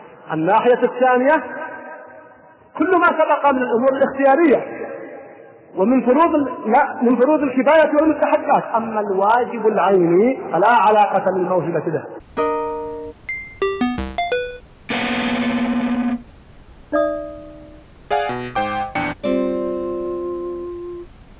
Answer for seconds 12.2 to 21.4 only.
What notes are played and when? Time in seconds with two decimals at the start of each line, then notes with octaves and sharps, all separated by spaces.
12.37 D4 A#4 D#5
13.29 C7
13.62 G4
13.81 B3
13.98 C2
14.18 F5
14.32 B4
14.90 A#3 B3 B4 C#5 F5 F#5
16.92 D#4 D5 E5 D#6
18.11 G#4 D5 F5 F#5 G#5
18.29 B2
18.55 G#2 C5 G5 D6
18.95 A#1 E2 D4 G5 C#7
19.24 G3 C4 F4 D5